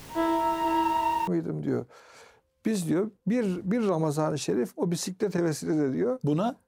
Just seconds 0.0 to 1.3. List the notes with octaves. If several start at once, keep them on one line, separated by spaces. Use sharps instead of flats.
E4 A#5
E4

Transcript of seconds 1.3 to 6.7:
mıydım diyor. Biz diyor bir bir Ramazan-ı Şerif o bisiklet hevesiyle de diyor. Buna